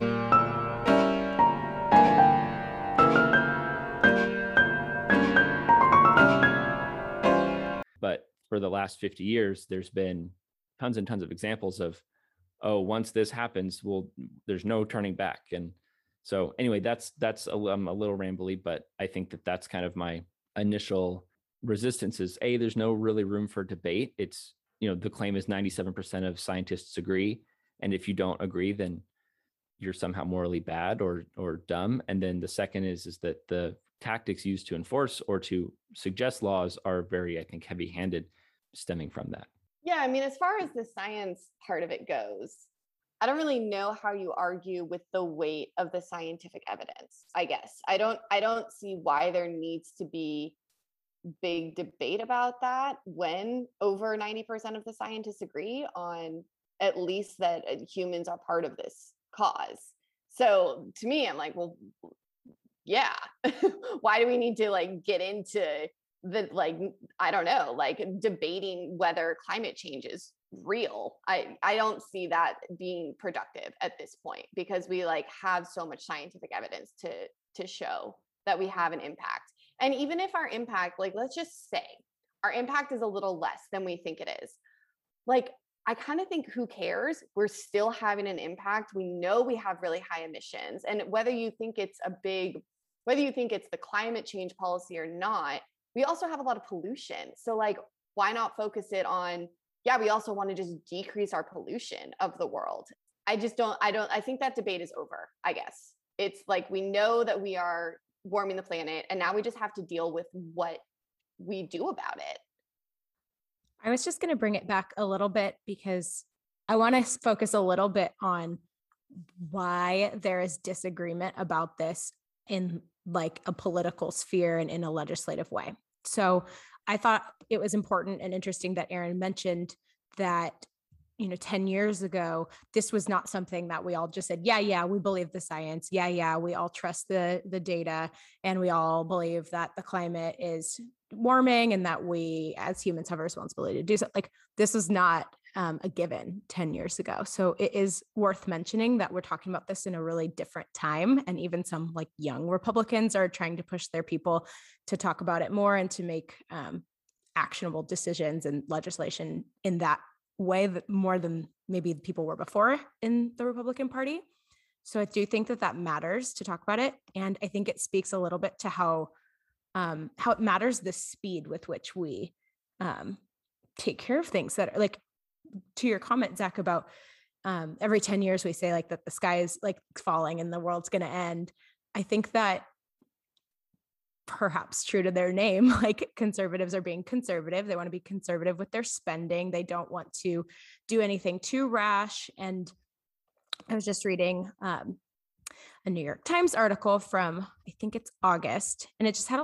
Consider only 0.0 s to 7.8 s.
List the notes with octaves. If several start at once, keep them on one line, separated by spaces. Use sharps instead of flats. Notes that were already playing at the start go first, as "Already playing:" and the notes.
Already playing: A#2 G3 A#3
E6
G3 C#4 E4 A#4
A#5
G2 E3 A#3 G#5
G#5
G5
C#3 E3 A#3 E4 E6
F6
G6
G3 A#3 F4 G6
G6
G2 G3 A#3 C#4 G#6
G6
A#5
C6
C#6
E6
C3 G3 C#4 E4 F6
G#6
E3 G3 C#4 F4 C5